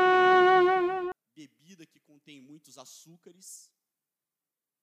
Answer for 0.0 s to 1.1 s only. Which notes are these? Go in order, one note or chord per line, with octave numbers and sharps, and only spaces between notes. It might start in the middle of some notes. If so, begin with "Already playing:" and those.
Already playing: F#4